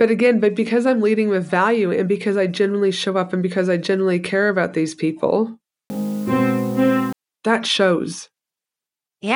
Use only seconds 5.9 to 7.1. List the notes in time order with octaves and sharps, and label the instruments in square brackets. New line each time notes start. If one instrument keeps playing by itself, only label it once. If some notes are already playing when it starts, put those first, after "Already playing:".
Already playing: [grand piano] D#3 G#3 C4
[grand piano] B2 G#3 B3 [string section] C4
[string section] C4